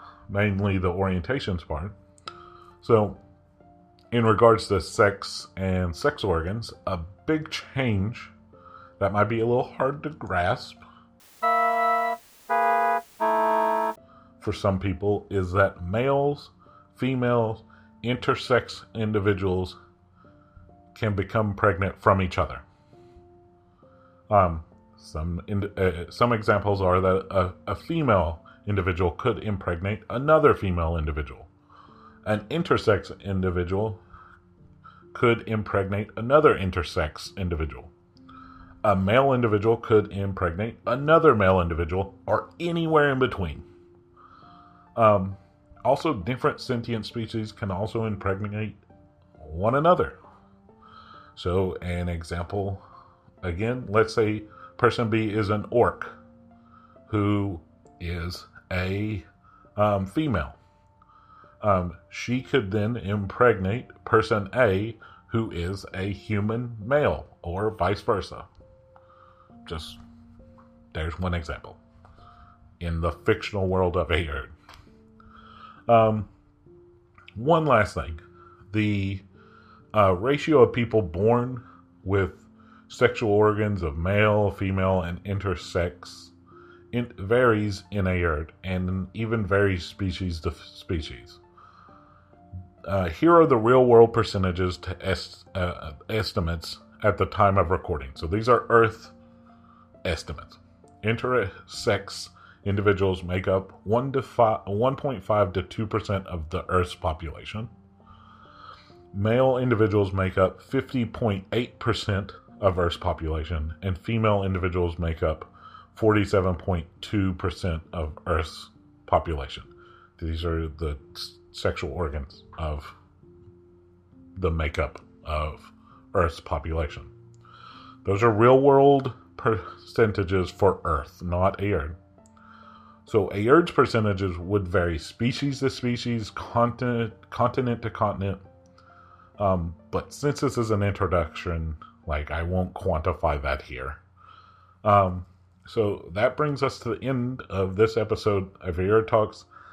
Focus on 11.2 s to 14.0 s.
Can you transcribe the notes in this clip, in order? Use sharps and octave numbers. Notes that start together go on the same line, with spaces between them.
A#3 E5 B5 E6
A#3 G#4 B4
A3 D#4 E4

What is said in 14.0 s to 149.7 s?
for some people is that males, females, intersex individuals can become pregnant from each other. Um, some in, uh, some examples are that a, a female individual could impregnate another female individual. An intersex individual could impregnate another intersex individual. A male individual could impregnate another male individual, or anywhere in between. Um, also, different sentient species can also impregnate one another. So, an example again, let's say person B is an orc who is a um, female. Um, she could then impregnate person A who is a human male, or vice versa. Just there's one example in the fictional world of Aerd. Um, one last thing the uh, ratio of people born with sexual organs of male, female, and intersex varies in Aerd and even varies species to species. Uh, here are the real world percentages to est- uh, estimates at the time of recording. So these are Earth estimates. Intersex individuals make up 1 to 5, 1.5 to 2% of the Earth's population. Male individuals make up 50.8% of Earth's population, and female individuals make up 47.2% of Earth's population. These are the sexual organs of the makeup of Earth's population. Those are real world percentages for Earth, not Aerd. So Ayerd's percentages would vary species to species, continent, continent to continent. Um, but since this is an introduction, like I won't quantify that here. Um, so that brings us to the end of this episode of Ayerd Talks.